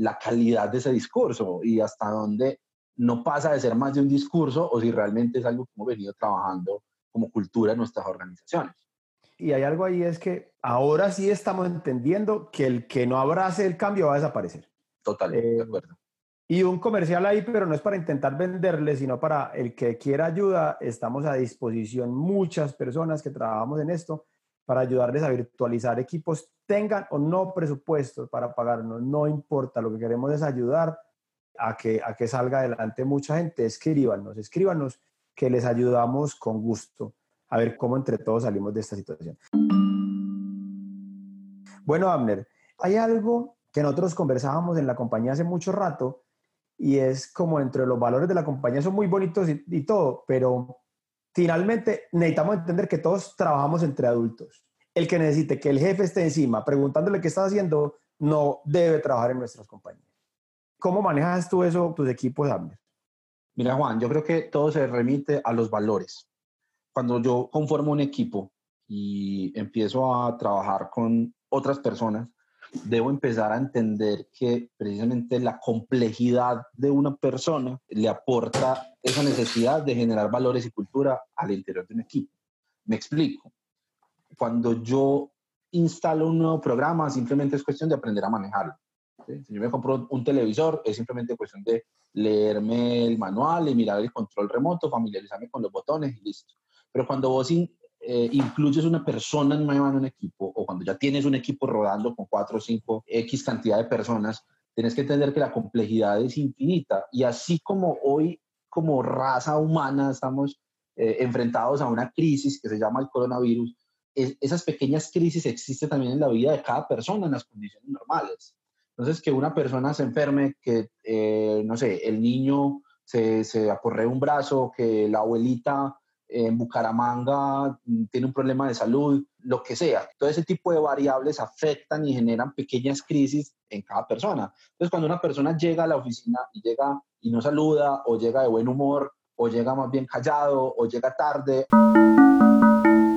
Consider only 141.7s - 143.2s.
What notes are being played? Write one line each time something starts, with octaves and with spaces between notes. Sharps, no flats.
A3
E4
C#4
A3
A3
E4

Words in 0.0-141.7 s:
la calidad de ese discurso y hasta dónde no pasa de ser más de un discurso o si realmente es algo que hemos venido trabajando como cultura en nuestras organizaciones. Y hay algo ahí es que ahora sí estamos entendiendo que el que no abrace el cambio va a desaparecer. Totalmente, de eh, acuerdo. Y un comercial ahí, pero no es para intentar venderle, sino para el que quiera ayuda. Estamos a disposición muchas personas que trabajamos en esto para ayudarles a virtualizar equipos, tengan o no presupuestos para pagarnos, no importa, lo que queremos es ayudar a que, a que salga adelante mucha gente. Escríbanos, escríbanos que les ayudamos con gusto a ver cómo entre todos salimos de esta situación. Bueno, Abner, hay algo que nosotros conversábamos en la compañía hace mucho rato y es como entre los valores de la compañía son muy bonitos y, todo, pero finalmente necesitamos entender que todos trabajamos entre adultos. El que necesite que el jefe esté encima preguntándole qué está haciendo, no debe trabajar en nuestras compañías. ¿Cómo manejas tú eso, tus equipos, Abner? Mira, Juan, yo creo que todo se remite a los valores. Cuando yo conformo un equipo y empiezo a trabajar con otras personas, debo empezar a entender que precisamente la complejidad de una persona le aporta esa necesidad de generar valores y cultura al interior de un equipo. Me explico. Cuando yo instalo un nuevo programa, simplemente es cuestión de aprender a manejarlo. Si yo me compro un televisor, es simplemente cuestión de leerme el manual y mirar el control remoto, familiarizarme con los botones y listo. Pero cuando vos eh, incluyes una persona nueva en un equipo o cuando ya tienes un equipo rodando con cuatro o cinco X cantidad de personas, tienes que entender que la complejidad es infinita. Y así como hoy, como raza humana, estamos eh, enfrentados a una crisis que se llama el coronavirus, esas pequeñas crisis existen también en la vida de cada persona en las condiciones normales. Entonces, que una persona se enferme, que, eh, no sé, el niño se, se aporre un brazo, que la abuelita en Bucaramanga mm, tiene un problema de salud, lo que sea. Todo ese tipo de variables afectan y generan pequeñas crisis en cada persona. Entonces, cuando una persona llega a la oficina y llega y no saluda, o llega de buen humor, o llega más bien callado, o llega tarde,